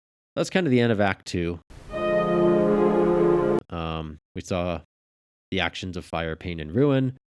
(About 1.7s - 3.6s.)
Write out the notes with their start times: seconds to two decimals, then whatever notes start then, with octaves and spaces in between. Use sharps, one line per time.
1.94 D3 F3 G#3 D#5
2.68 G#4